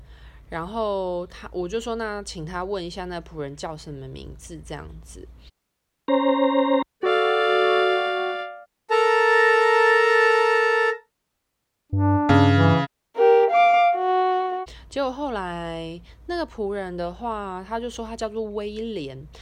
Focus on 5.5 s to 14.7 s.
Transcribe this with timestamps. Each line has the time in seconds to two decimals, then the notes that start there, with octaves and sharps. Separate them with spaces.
6.08 C#4 C5 A#5
7.03 F#4 A4 D5 F5
8.91 A4 A#4 A5 A#5
11.93 G2 D4
12.29 G2 C#3
12.54 E3
13.16 G4 A#4
13.51 F5 D6
13.96 F#4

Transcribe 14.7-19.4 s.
结果后来那个仆人的话，他就说他叫做威廉，